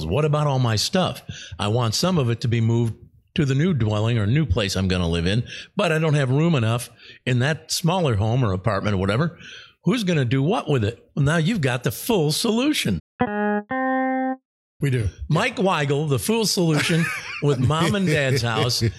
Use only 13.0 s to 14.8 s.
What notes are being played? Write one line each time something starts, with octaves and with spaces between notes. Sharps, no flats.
B3
G#3
C4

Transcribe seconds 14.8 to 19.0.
We do. Mike Weigel, the full solution with mom and dad's house